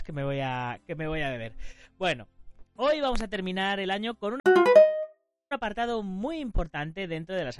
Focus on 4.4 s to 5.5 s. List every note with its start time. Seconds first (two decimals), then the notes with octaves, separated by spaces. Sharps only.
4.46 F#4
4.56 F4
4.66 B4
4.75 D#5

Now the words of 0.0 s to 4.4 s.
que me voy a que me voy a beber. Bueno, hoy vamos a terminar el año con un